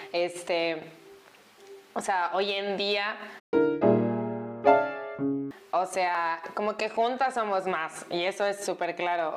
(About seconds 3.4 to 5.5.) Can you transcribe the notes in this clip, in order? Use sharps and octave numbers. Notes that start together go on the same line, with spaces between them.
D3 E4 A#4
A#2 G3 F4 G#4 E5
G#4 C#5 D5 E5 F5 A5
C#3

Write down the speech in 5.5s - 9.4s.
o sea, como que juntas somos más y eso es súper claro.